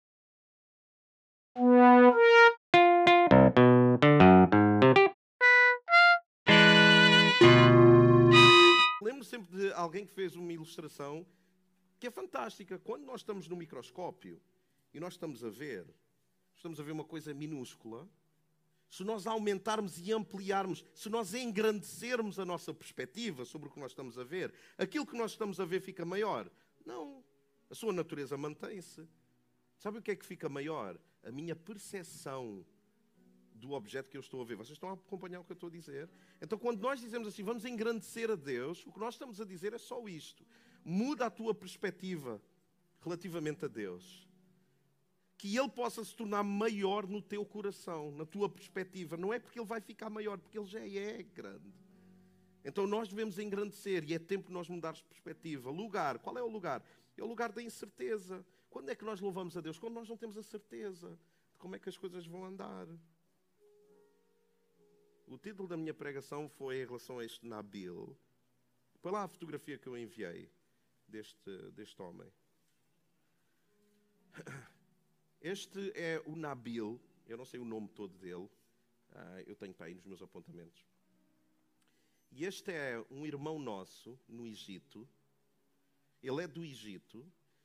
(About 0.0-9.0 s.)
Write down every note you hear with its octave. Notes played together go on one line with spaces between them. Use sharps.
B3
A#4
F4
F4
C2
B2
D3
F#2
G#2
C3
G4
B4
F5
E3 G#3 D4 B4 F#6
D2 B2 F4
B5 D#6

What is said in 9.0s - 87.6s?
lembro sempre de alguém que fez uma ilustração que é fantástica. Quando nós estamos no microscópio e nós estamos a ver, estamos a ver uma coisa minúscula, se nós aumentarmos e ampliarmos, se nós engrandecermos a nossa perspectiva sobre o que nós estamos a ver, aquilo que nós estamos a ver fica maior. A sua natureza mantém-se. Sabe o que é que fica maior? A minha percepção do objeto que eu estou a ver. Vocês estão a acompanhar o que eu estou a dizer? Então, quando nós dizemos assim, vamos engrandecer a Deus, o que nós estamos a dizer é só isto. Muda a tua perspectiva relativamente a Deus. Que Ele possa se tornar maior no teu coração, na tua perspectiva. Não é porque Ele vai ficar maior, porque Ele já é grande. Então nós devemos engrandecer e é tempo de nós mudarmos de perspectiva. Lugar, qual é o lugar? É o lugar da incerteza. Quando é que nós louvamos a Deus? Quando nós não temos a certeza de como é que as coisas vão andar. O título da minha pregação foi em relação a este Nabil. Põe lá a fotografia que eu enviei deste, deste homem. Este é o Nabil. Eu não sei o nome todo dele. Ah, eu tenho para aí nos meus apontamentos. E este é um irmão nosso no Egito ele é do Egito